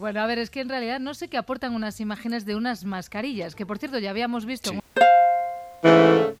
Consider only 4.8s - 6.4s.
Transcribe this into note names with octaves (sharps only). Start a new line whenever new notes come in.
C5 F5
G#2 C#3 E3 A3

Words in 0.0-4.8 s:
Bueno, a ver, es que en realidad no sé qué aportan unas imágenes de unas mascarillas, que por cierto ya habíamos visto en Sí.